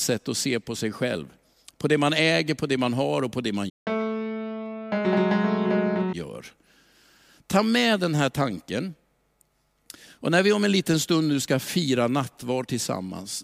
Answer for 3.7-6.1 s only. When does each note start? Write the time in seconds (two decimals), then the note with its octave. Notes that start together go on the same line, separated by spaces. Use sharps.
3.87 A3
4.92 G#3
5.05 F#3
5.13 G#3
5.17 F#3
5.31 G#3
5.44 A3
5.65 F#3
5.71 G#3
5.96 F#3